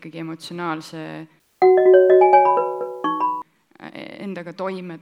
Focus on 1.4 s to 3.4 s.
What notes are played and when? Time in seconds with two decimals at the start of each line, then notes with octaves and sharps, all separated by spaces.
1.62 F#4 F#5
1.77 D#5
1.86 F#4
1.94 C#5
2.10 F#4 D#5
2.21 G#5
2.33 C#5 G#5
2.45 B5
2.57 B4
2.81 B4
3.04 D#4 C#6
3.20 B5